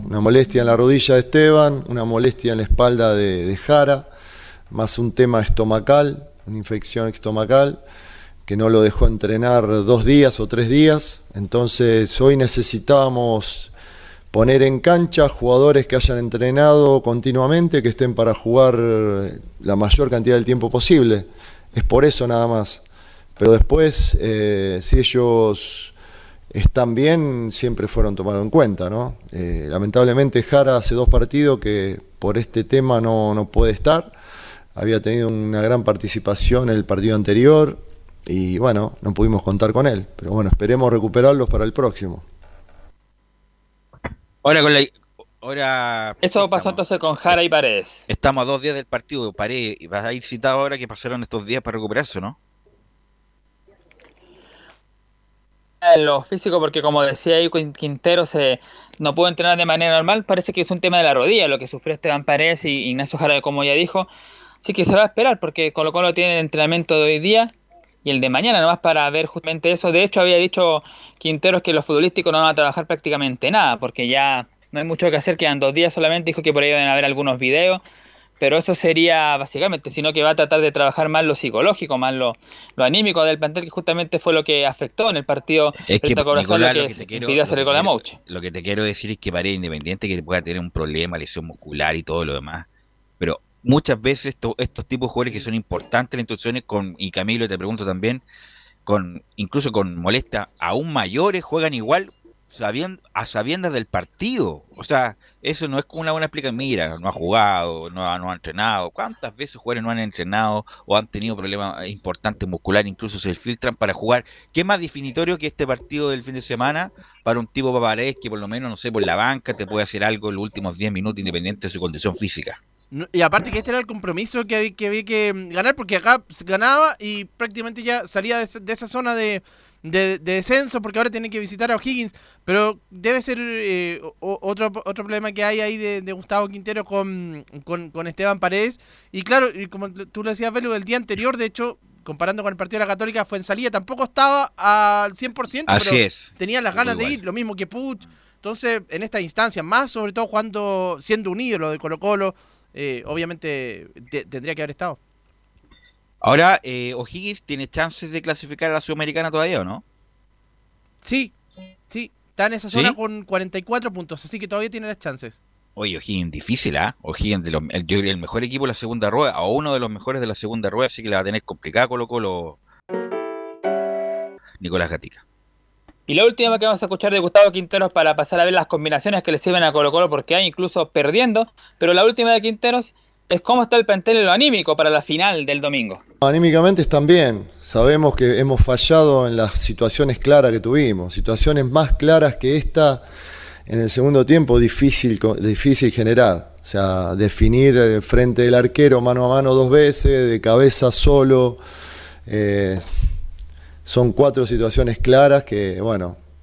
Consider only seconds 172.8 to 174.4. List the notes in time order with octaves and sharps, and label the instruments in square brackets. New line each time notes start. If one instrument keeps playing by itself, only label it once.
[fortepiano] F#3 A#3
E4 G4 A4
[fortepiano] G3 C#4 F#5 [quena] E5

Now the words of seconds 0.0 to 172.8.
Una molestia en la rodilla de Esteban, una molestia en la espalda de Jara, más un tema estomacal, una infección estomacal, que no lo dejó entrenar dos días o tres días. Entonces hoy necesitábamos poner en cancha jugadores que hayan entrenado continuamente, que estén para jugar eh, la mayor cantidad del tiempo posible. Es por eso nada más. Pero después, eh, si ellos están bien, siempre fueron tomados en cuenta, ¿no? Eh, lamentablemente Jara hace dos partidos que por este tema no, no puede estar. Había tenido una gran participación en el partido anterior y bueno, no pudimos contar con él. Pero bueno, esperemos recuperarlos para el próximo. Ahora con la. Ahora. Eso pasó entonces con Jara y Paredes. Estamos a dos días del partido. Y vas a ir citado ahora que pasaron estos días para recuperarse, ¿no? en lo físico porque como decía ahí Quin- Quintero se no pudo entrenar de manera normal parece que es un tema de la rodilla lo que sufrió Esteban Paredes y Ignacio Jara como ya dijo así que se va a esperar porque Colo Colo tiene el entrenamiento de hoy día y el de mañana nomás para ver justamente eso de hecho había dicho Quinteros que los futbolísticos no van a trabajar prácticamente nada porque ya no hay mucho que hacer quedan dos días solamente dijo que por ahí van a haber algunos videos pero eso sería básicamente, sino que va a tratar de trabajar más lo psicológico, más lo, lo anímico del plantel, que justamente fue lo que afectó en el partido Es que, Nicolás, lo que, que te quiero- impidió hacer el gol a Mouche. Lo que te quiero decir es que Paredes independiente que pueda tener un problema, lesión muscular y todo lo demás. Pero muchas veces esto- estos tipos de jugadores que son importantes en las instrucciones, con, y Camilo te pregunto también, con incluso con molestias aún mayores, juegan igual sabiendo, a sabiendas del partido. O sea, eso no es como una buena explicación. Mira, no ha jugado, no ha, no ha entrenado. ¿Cuántas veces jugadores no han entrenado o han tenido problemas importantes musculares, incluso se filtran para jugar? ¿Qué más definitorio que este partido del fin de semana para un tipo Paparedes que por lo menos, no sé, por la banca te puede hacer algo en los últimos 10 minutos independiente de su condición física? No- Y aparte que este era el compromiso que había que, había que mm, ganar, porque acá ganaba y prácticamente ya salía de, esa- de esa zona de, de- de descenso, porque ahora tiene que visitar a O'Higgins, pero debe ser eh, otro, otro problema que hay ahí de, Gustavo Quintero con, con, con Esteban Paredes. Y claro, y como tú lo decías, Velo, el día anterior, de hecho, comparando con el partido de la Católica, fue en salida, tampoco estaba al 100%, Así pero es. tenía las ganas de Igual. ir, lo mismo que Puch. Entonces, en esta instancia, más sobre todo cuando siendo un ídolo de Colo Colo, eh, obviamente te- tendría que haber estado. Ahora, eh, O'Higgins tiene chances de clasificar a la Sudamericana todavía, ¿o no? Sí, sí, está en esa ¿Sí? zona con 44 puntos, así que todavía tiene las chances. Oye, O'Higgins difícil, ¿ah? O'Higgins, de los- el, el mejor equipo de la segunda rueda, o uno de los mejores de la segunda rueda, así que la va a tener complicada Colo Colo